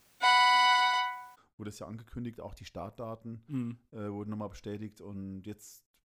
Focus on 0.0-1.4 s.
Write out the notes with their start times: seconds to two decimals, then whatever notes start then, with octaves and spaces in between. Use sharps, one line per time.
0.22 F#5 B5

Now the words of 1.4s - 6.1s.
wurde es ja angekündigt, auch die Startdaten äh, wurden nochmal bestätigt und jetzt